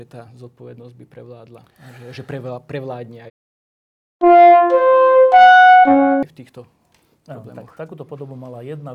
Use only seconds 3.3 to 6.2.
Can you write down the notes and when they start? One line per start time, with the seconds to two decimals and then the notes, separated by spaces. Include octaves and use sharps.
4.23 F4
4.73 C5
5.33 F#5
5.86 C#4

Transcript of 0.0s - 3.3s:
tá zodpovednosť by prevládla. A že, že prevládne